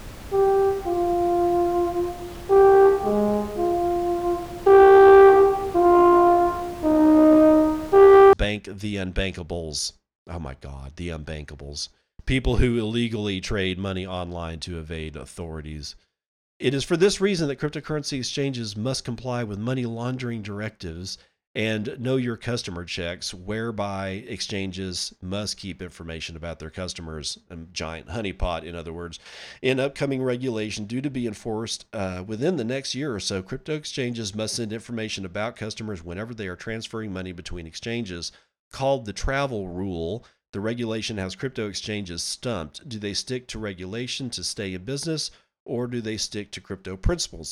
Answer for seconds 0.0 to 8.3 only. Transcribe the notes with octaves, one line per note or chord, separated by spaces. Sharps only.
G4
F4
G4
G#3
F4
G4
F4
D#4
G4